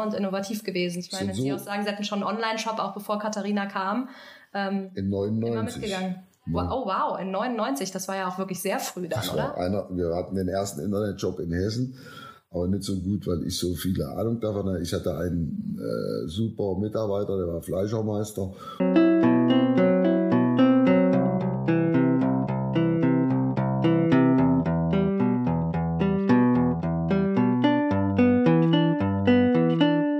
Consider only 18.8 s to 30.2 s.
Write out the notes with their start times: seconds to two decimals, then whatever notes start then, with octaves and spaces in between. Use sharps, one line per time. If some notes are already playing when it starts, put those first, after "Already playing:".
Already playing: F#3 C4
18.96 E4
19.23 B2
19.50 C4
19.77 F#3
20.05 E4
20.32 B2
20.59 C4
20.87 F#3
21.13 C2
21.41 C2
21.68 E3
21.94 C3
22.21 C2
22.48 C2
22.76 E3
23.03 C3
23.30 C2
23.57 C2
23.84 E3
24.12 C3
24.38 E2
24.66 E2
24.93 G3
25.20 B2
25.47 E2
25.74 E2
26.01 G3
26.29 B2
26.55 E2
26.83 E2
27.11 G3
27.37 B2
27.64 D4
27.91 G2
28.18 B3
28.46 E3
28.73 D4
29.00 G2
29.27 B3
29.54 E3
29.81 D4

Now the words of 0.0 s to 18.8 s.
und innovativ gewesen. Ich meine, wenn so Sie auch sagen, Sie hatten schon einen Online-Shop, auch bevor Katharina kam, ähm, in 99. immer mitgegangen. Oh wow, in 99, das war ja auch wirklich sehr früh dann, oder? Einer, wir hatten den ersten Internetjob in Hessen aber nicht so gut, weil ich so viele Ahnung davon hatte. Ich hatte einen äh, super Mitarbeiter, der war Fleischermeister